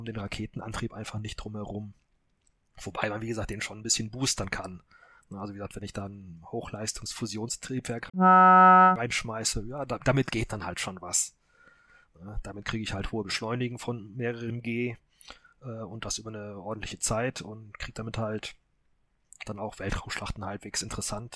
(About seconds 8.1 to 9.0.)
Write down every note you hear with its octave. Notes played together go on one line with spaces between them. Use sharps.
F#3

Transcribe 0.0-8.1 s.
den Raketenantrieb einfach nicht drum herum. Wobei man, wie gesagt, den schon ein bisschen boostern kann. Also wie gesagt, wenn ich da ein Hochleistungsfusionstriebwerk